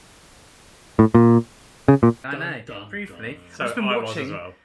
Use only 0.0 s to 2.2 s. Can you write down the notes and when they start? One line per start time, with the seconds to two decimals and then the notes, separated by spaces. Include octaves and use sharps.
0.99 A2
1.14 A#2
1.88 C#3
2.03 A#2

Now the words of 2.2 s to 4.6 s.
I Dun, know, dun, briefly. dun. So I've just been I was watching, as well.